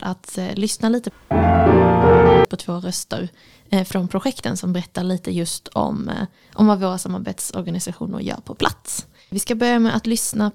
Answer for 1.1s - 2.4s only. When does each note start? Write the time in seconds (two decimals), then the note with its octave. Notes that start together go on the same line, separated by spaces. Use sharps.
1.31 F2 E3 A3 E5
1.42 F5
1.54 E5
1.66 A#2 F3 A#3 D5
2.01 E2 C3 F3 A#3 A#4
2.13 A4
2.25 G4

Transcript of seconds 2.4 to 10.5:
på två röster eh, från projekten som berättar lite just om, eh, om vad våra samarbetsorganisationer gör på plats. Vi ska börja med att lyssna